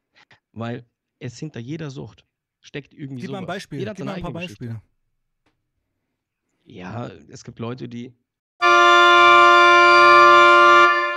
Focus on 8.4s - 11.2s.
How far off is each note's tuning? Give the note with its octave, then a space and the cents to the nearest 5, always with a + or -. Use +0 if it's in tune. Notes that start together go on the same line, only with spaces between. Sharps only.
F4 +0 D5 +0 D6 +0